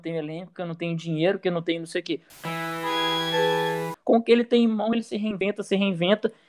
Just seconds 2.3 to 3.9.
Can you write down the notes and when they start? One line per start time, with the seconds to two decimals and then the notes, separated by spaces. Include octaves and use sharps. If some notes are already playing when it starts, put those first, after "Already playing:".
2.45 E3 E5
2.84 G4 G#4 B5 G#6
3.33 G#4 B4 A5